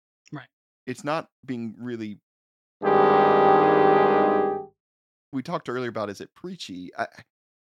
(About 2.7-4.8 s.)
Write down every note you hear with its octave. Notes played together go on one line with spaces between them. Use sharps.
G#1 G2 D#3 G#3 G4 G#4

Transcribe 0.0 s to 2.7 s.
Right. It's not being really.